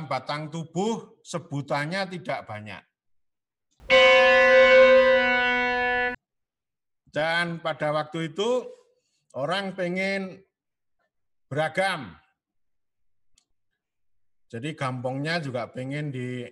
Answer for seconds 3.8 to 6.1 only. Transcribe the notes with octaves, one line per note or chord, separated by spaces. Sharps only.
B3 C5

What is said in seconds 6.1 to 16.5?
Dan pada waktu itu orang pengen beragam. Jadi gampongnya juga pengen